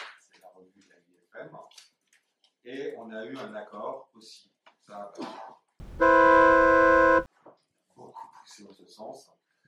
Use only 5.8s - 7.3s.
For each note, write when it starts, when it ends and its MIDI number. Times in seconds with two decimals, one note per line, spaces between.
6.01 7.18 64
6.01 7.18 71
6.01 7.18 72